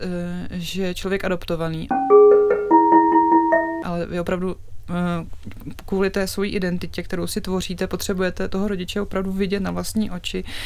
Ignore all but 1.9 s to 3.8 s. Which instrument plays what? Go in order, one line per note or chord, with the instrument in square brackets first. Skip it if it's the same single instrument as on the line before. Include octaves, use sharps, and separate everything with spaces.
[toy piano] C#4
G#4
B4
B4
E4
E4
E4
E4
E5